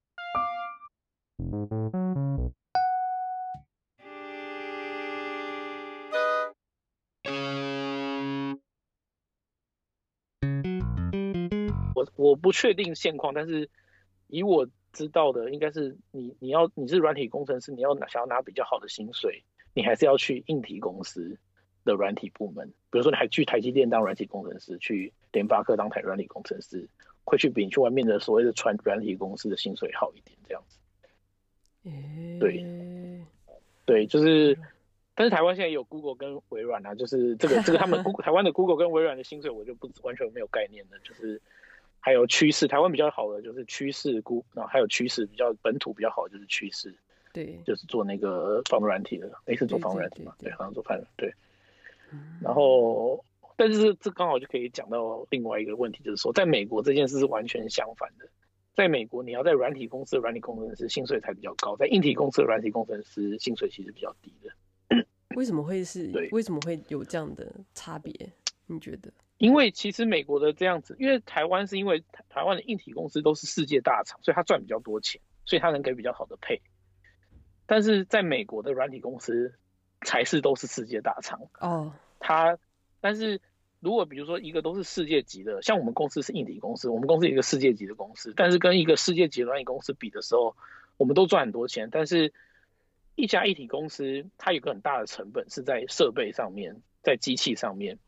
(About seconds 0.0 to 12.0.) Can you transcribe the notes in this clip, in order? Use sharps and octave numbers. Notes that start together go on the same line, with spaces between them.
F5
D6
F1
G#2
A2
F#3
C#3
B1
F#5
D4 G4 G#4
B4 D#5
C#4 G#4 C#5
C#3
F#3
A#1
F2
G3
F3
G#3
F#1